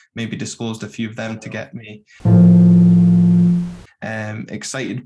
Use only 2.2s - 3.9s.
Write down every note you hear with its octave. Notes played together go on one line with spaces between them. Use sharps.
A2 F3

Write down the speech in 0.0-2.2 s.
maybe disclosed a few of them to get me